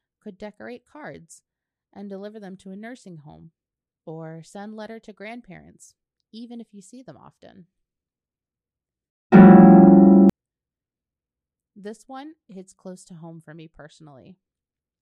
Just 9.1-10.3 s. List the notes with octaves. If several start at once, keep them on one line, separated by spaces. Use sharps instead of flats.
F3 G3 A3 C#4 E4 F#4